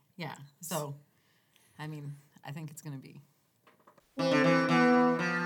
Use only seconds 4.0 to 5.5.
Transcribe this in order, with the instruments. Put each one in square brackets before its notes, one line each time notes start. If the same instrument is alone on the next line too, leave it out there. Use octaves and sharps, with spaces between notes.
[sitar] E3 [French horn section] C4
[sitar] D3
E3
[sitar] E3 [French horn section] B3
[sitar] F3